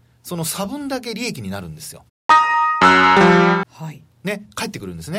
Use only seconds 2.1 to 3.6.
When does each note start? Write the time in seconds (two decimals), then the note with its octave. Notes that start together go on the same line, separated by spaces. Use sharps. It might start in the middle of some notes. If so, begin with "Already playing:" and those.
2.29 A#5 D#6 A#6
2.81 F#2 E6 F#6
3.16 F3 G3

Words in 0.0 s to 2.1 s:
その差分だけ利益になるんですよ。